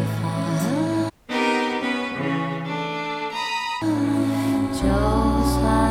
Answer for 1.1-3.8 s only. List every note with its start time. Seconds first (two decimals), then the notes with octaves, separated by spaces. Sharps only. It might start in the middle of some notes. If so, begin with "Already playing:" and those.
1.29 B3 C4 D#4 G4 A#4
1.80 B3 C#4 B4
2.15 C#3 E3 C#4
2.66 A3 D4
3.32 A#5 B5 D#6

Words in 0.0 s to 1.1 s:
方，